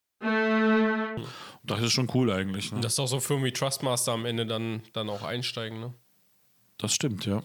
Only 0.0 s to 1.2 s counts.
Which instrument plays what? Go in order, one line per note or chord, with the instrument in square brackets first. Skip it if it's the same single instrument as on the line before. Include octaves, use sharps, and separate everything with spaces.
[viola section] A3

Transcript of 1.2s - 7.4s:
Mhm. Und das ist schon cool eigentlich. Ne? Dass ist auch so Firmen wie Trustmaster am Ende dann, dann auch einsteigen. Ne? Das stimmt, ja.